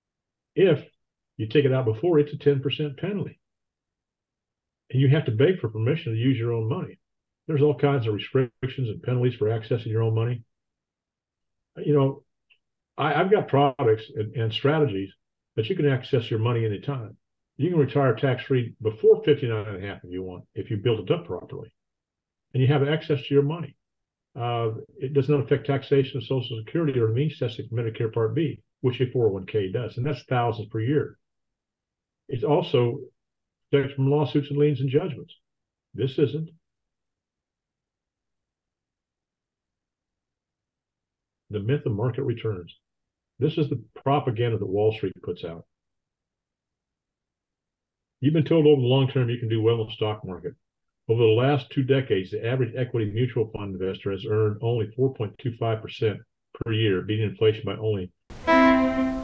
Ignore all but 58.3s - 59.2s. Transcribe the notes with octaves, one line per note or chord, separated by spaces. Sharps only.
C4 E4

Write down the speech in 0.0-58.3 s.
If you take it out before, it's a 10% penalty. And you have to beg for permission to use your own money. There's all kinds of restrictions and penalties for accessing your own money you know, I, have got products and, and, strategies that you can access your money anytime. You can retire tax free before 59 and a half if you want, if you build it up properly. And you have access to your money. Uh, it does not affect taxation of Social Security or means testing Medicare Part B, which a 401k does. And that's thousands per year. It's also protected from lawsuits and liens and judgments. This isn't. the myth of market returns. This is the propaganda that Wall Street puts out. You've been told over the long term you can do well in the stock market. Over the last two decades, the average equity mutual fund investor has earned only 4.25% per year, beating inflation by only